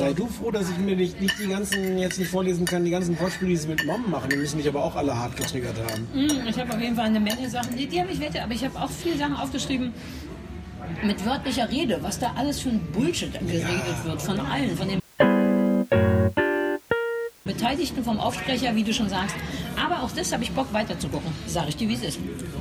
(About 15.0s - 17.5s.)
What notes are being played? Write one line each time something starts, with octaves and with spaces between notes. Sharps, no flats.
G3 B3 E4 G#4 C5 D5
F#2 A2 G#3 F#4 A#4 C#5
D4 F4 G4
A#4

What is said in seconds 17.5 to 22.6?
Beteiligten, vom Aufsprecher, wie du schon sagst. Aber auch das habe ich Bock weiter zu gucken, sage ich dir, wie es ist.